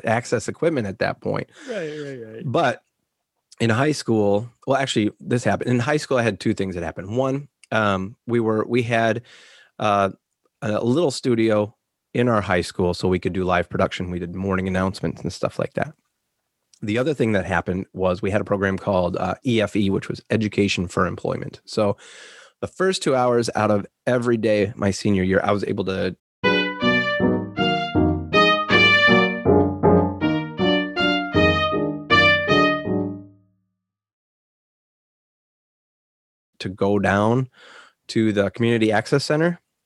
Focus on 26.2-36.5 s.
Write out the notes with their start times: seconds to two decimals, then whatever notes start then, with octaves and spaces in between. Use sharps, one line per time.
26.43 F#3 D4 G#4 B4
26.81 B2 F#3 A#3 D5
27.20 G#2 F#3 B3 D#4
27.57 D#3 F#3 A#3 F5
27.95 F2 D#3 A#3 D#4 F#4
28.32 F3 G#3 D#4 D#5
28.70 G#2 F#3 A#3 F4 D5
29.07 A#2 F#3 A#3
29.45 F#2 D3 G#3 D4 F4
29.83 F#2 F3 G#3 D4
30.21 D#3 A#3 D#4 A#4
30.59 F#3 D4 F4 D5
30.96 F#3 D4 F4 F5
31.34 F2 D#3 G#3 D#4 D#5
31.72 D#3 G#3 D4 F4
32.10 F#2 D#3 A#3 F4 D5
32.47 D3 F#3 D4 G#4 D#5
32.85 G#2 F#3 D4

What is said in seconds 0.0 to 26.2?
access equipment at that point. Right right right. But in high school well actually this happened in high school I had two things that happened one um, we were we had uh, a little studio in our high school so we could do live production. We did morning announcements and stuff like that. The other thing that happened was we had a program called uh, EFE, which was Education for Employment. So the first two hours out of every day my senior year, I was able to